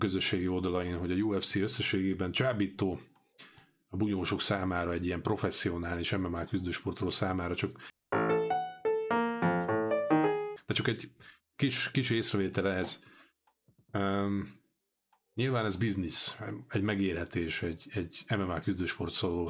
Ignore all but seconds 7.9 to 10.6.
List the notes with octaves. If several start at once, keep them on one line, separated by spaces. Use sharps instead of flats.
A1
A4
F#5
A4
A#3
F2
A2
D5
D#3
G#4